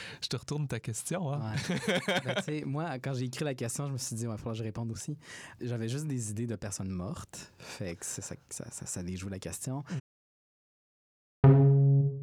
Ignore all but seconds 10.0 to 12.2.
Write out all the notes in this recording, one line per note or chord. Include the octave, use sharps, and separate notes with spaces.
C#3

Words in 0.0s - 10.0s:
je te retourne ta question. Hein? Ouais. Ben, moi, quand j'ai écrit la question, je me suis dit, il va falloir que je réponde aussi. J'avais juste des idées de personnes mortes. Fait que ça, ça, ça, ça déjoue la question.